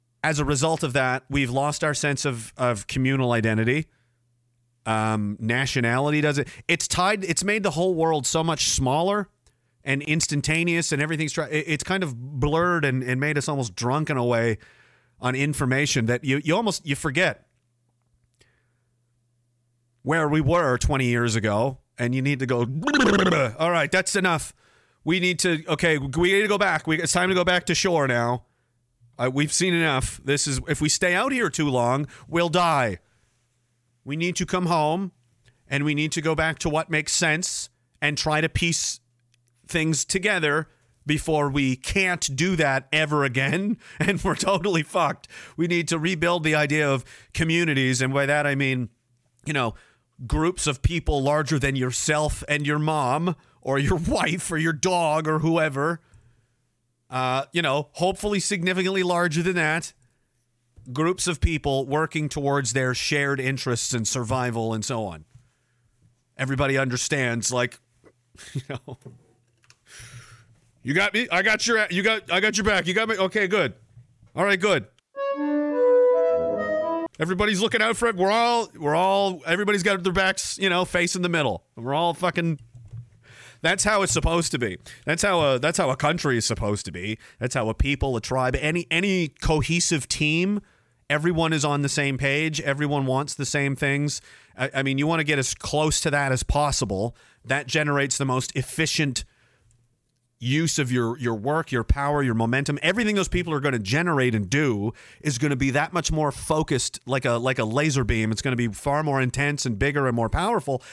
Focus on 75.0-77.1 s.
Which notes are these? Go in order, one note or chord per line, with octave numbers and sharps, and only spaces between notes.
C#5
D4
B4
E5
E2
G#2
D#5
E4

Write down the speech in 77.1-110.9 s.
Everybody's looking out for it. We're all. We're all. Everybody's got their backs. You know, facing the middle. We're all fucking. That's how it's supposed to be. That's how a. That's how a country is supposed to be. That's how a people, a tribe, any any cohesive team. Everyone is on the same page. Everyone wants the same things. I, I mean, you want to get as close to that as possible. That generates the most efficient use of your your work, your power, your momentum, everything those people are going to generate and do is going to be that much more focused like a like a laser beam. It's going to be far more intense and bigger and more powerful